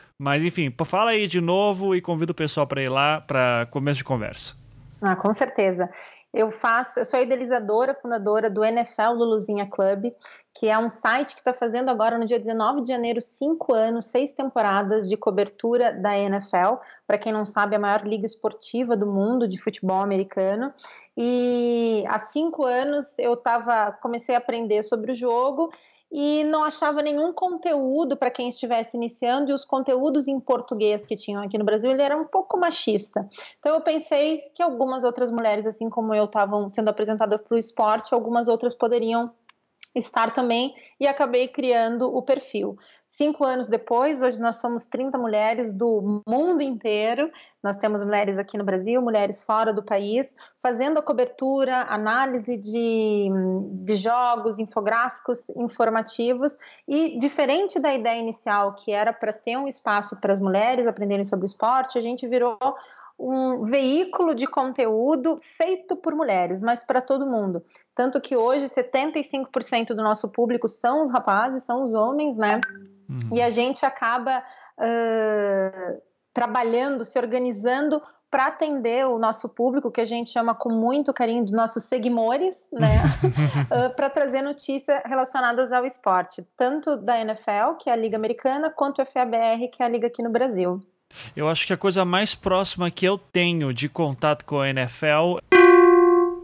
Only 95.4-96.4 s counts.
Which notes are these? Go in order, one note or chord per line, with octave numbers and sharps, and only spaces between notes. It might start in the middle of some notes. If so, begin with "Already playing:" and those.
F4 F#4